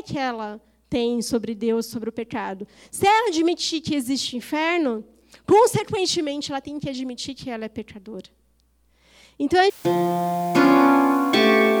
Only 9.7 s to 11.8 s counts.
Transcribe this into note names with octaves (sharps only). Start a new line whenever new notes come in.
F3
B3 C#4 D4 F4
A3 G4 A5 C#6